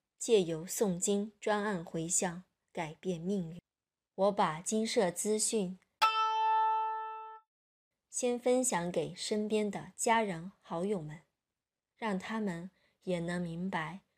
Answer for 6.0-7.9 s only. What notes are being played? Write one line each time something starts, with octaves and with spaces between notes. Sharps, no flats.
A4 E6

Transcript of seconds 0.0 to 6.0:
借由诵经专案回向改变命运。我把金舍资讯